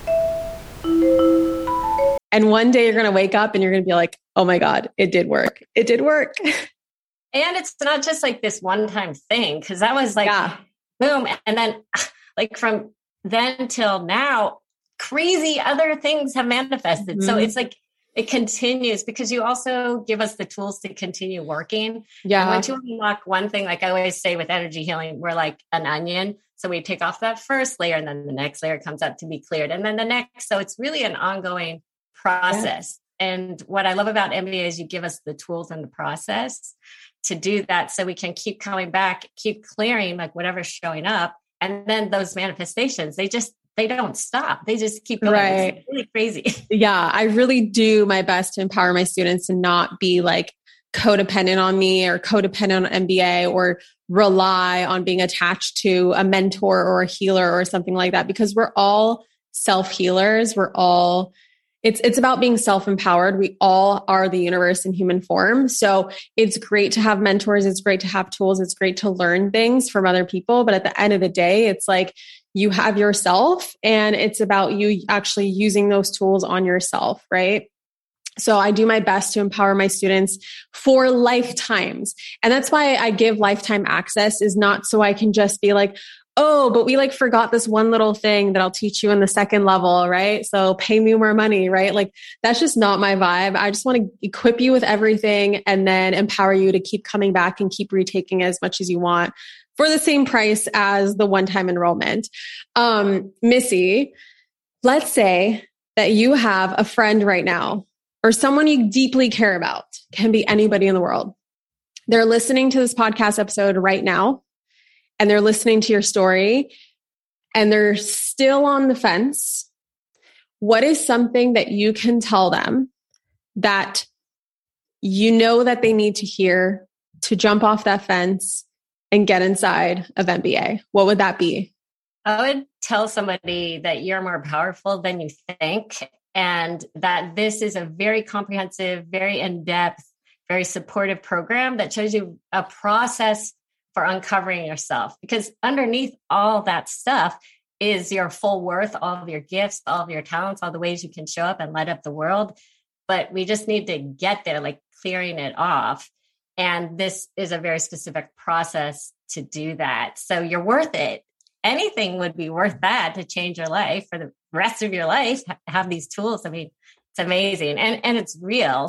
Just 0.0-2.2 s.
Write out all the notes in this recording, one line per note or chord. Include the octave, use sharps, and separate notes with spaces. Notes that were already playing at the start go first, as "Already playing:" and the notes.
E5
E4
C5
E4
B5
A5
C#5